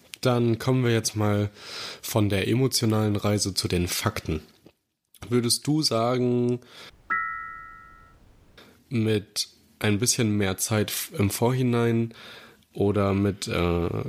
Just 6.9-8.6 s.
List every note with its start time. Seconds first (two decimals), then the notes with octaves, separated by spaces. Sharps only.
7.10 E6 F6 G#6 A#6 B6